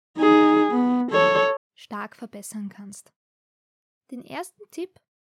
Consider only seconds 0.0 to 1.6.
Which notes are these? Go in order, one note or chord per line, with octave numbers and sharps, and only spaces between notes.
D#4 G#4
B3
A4 C#5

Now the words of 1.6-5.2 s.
stark verbessern kannst. Den ersten Tipp